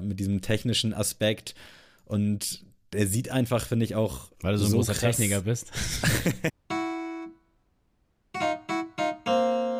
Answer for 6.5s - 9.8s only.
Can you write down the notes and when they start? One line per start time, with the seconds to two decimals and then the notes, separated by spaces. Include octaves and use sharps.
6.70 E4 F#4
8.35 F#4
8.41 D#4 F4
8.69 E4 F#4
8.98 D#4 F4
9.26 A#3 C4